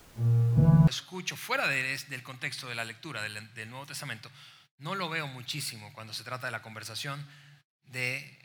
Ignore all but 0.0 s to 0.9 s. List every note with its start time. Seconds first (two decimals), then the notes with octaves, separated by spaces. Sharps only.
0.16 A#2
0.56 E1 D2 D3 E3 A#3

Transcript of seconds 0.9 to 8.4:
escucho fuera del contexto de la lectura del Nuevo Testamento. No lo veo muchísimo cuando se trata de la conversación de